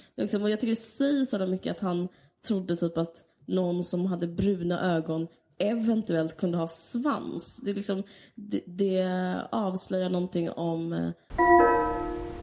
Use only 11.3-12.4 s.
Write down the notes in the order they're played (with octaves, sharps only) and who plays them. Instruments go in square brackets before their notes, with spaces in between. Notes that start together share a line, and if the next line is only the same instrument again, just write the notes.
[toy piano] F4 F5
D#4 A#4 C#5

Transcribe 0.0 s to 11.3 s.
Liksom, och jag tycker det säger så mycket att han trodde typ att någon som hade bruna ögon eventuellt kunde ha svans. Det, liksom, det, det avslöjar någonting om eh,